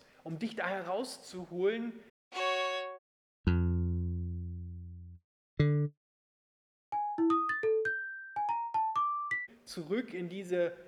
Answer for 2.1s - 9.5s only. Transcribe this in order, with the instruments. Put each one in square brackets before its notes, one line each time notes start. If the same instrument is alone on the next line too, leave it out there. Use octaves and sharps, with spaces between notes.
[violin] F#4 C#5
[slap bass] F2
D3
[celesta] G#5
E4
D#6
A6
A4
G6
G#5
A#5
A5
D6
B6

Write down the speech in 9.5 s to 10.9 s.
zurück in diese